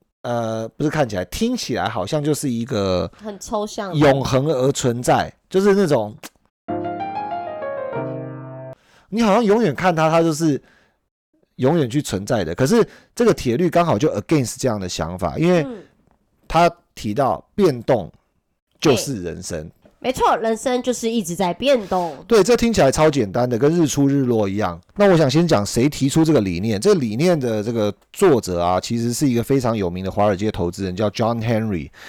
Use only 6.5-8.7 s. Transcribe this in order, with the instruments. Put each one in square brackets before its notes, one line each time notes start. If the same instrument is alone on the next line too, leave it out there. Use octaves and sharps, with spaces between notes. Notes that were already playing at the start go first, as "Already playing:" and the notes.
[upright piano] G#2 F3 F5
F5
G5
G#5
F5
D#5
C#5
C5
A#4
C3 D#3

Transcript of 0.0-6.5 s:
呃不是看起来听起来好像就是一个很抽象永恒而存在，就是那种